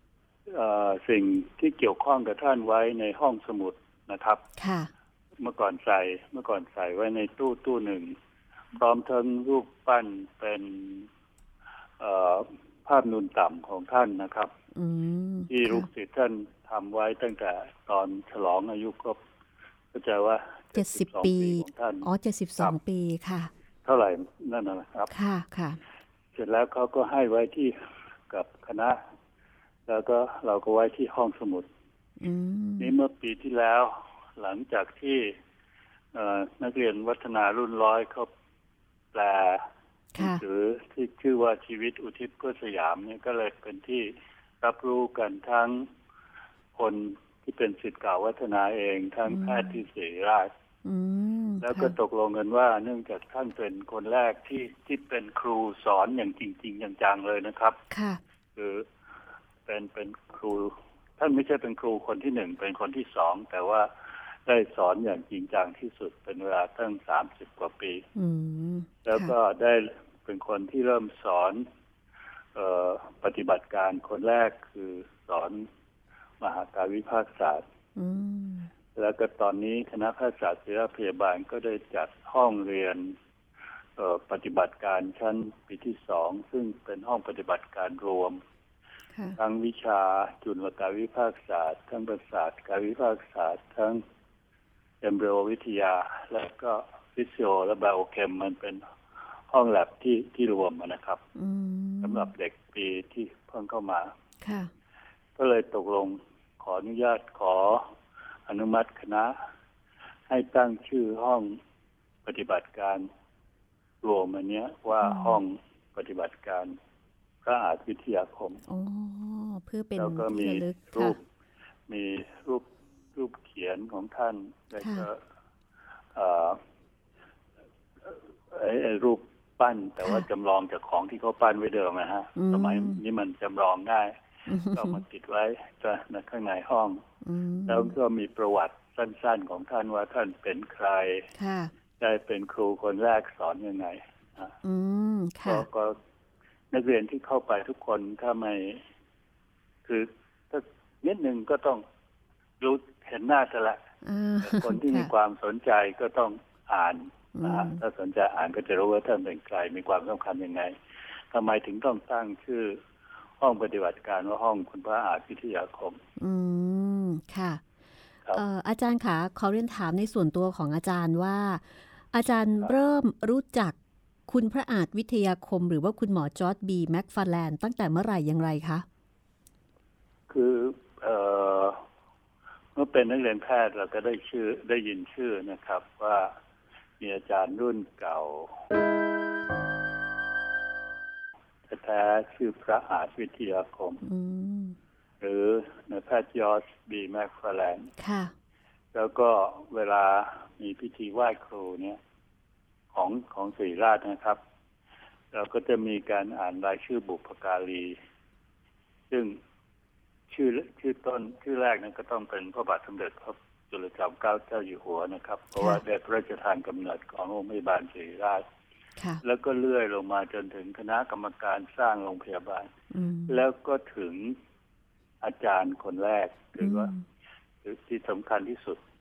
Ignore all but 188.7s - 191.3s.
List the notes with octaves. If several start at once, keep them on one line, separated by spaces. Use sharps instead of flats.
G#3 E4 G6
G#1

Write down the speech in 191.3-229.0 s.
แท้ๆชื่อพระอาจวิทยาคมหรือในแพทย์ยอสบีแมคฟาแลนค่ะแล้วก็เวลามีพิธีไหว้ครูเนี่ยของของศรีราชนะครับเราก็จะมีการอ่านรายชื่อบุพการีซึ่งชื่อชื่อต้นชื่อแรกนั้นก็ต้องเป็นพระบาทสมเด็จพระจุลจอมเกล้าเจ้าอยู่หัวนะครับ เพราะว่าได้พระราชทานกำเนิดของโรงพยาบาลศรีราชแล้วก็เลื่อยลงมาจนถึงคณะกรรมการสร้างโรงพยาบาลแล้วก็ถึงอาจารย์คนแรกคือว่าที่สำคัญที่สุด